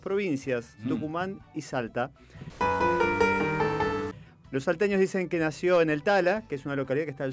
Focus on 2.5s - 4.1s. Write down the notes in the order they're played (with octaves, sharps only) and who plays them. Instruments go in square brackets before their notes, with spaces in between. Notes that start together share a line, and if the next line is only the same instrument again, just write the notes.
[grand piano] F#2 B4
F3 B4
G2 A#4
G3 A#4
D#3 A#4
A1 A4
G2 A4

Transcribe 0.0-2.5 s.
provincias, Mm. Tucumán y Salta.